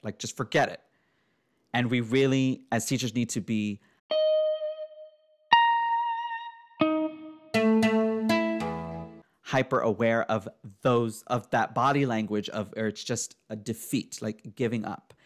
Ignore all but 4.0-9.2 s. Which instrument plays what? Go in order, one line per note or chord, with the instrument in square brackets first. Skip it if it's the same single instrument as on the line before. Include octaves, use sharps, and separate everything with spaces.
[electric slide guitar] D#5
A#5
D#4
[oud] A3
A3
E4
E2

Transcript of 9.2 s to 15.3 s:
hyper aware of those of that body language of or it's just a defeat, like giving up.